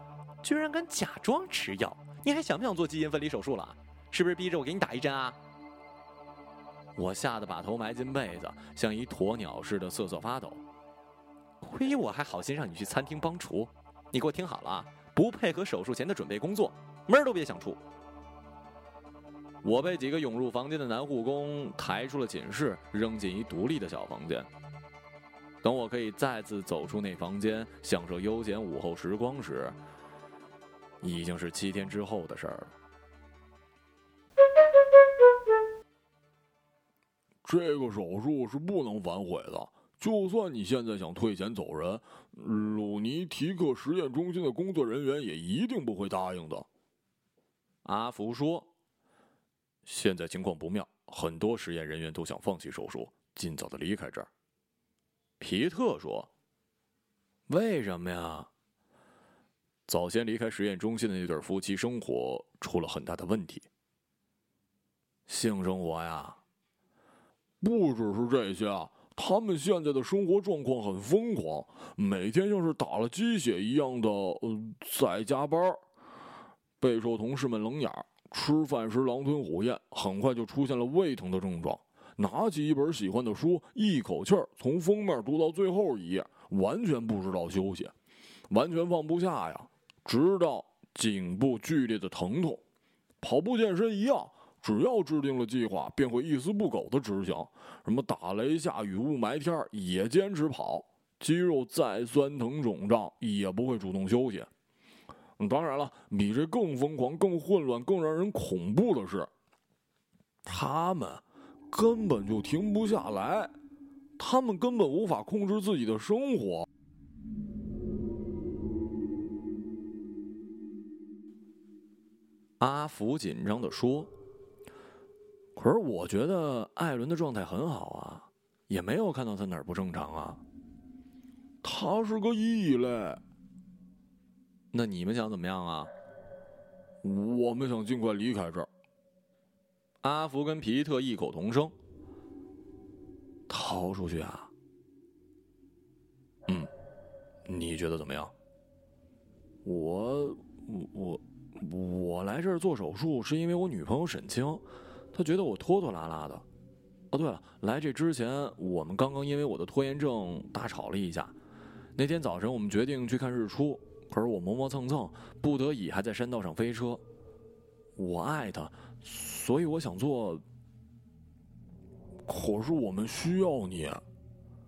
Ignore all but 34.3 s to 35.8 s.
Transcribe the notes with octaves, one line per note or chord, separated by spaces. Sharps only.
C#5
D#5
C#5
C#5
B4
A4